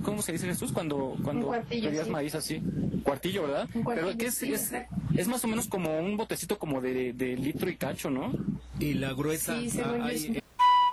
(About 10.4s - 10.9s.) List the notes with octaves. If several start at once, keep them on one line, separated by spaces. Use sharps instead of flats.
B5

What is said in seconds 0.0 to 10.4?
¿Cómo se dicen estos? Cuando, cuando pedías maíz así. Cuartillo, ¿verdad? Pero que es, es, es, más o menos como un botecito como de, de litro y cacho, ¿no? Y la gruesa, ah,